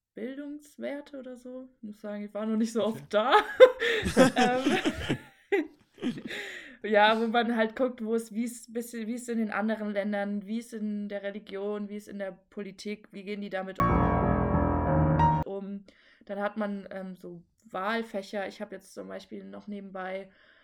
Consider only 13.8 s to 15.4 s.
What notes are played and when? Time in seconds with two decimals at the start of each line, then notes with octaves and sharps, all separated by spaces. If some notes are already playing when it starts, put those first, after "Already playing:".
Already playing: A#1 C#6
13.90 E1
14.23 E1
14.54 E1
14.87 D#2
15.19 A#5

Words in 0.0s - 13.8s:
Bildungswerte oder so. Ich muss sagen, ich war noch nicht so oft da. ähm, ja, wo man halt guckt, wo es, wie es bisschen, wie es in den anderen Ländern, wie es in der Religion, wie es in der Politik, wie gehen die damit